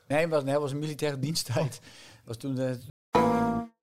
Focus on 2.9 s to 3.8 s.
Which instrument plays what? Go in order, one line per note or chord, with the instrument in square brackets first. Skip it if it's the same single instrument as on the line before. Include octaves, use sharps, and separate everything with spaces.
[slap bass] A1 A#2 [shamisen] E3 B4 [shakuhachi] A#3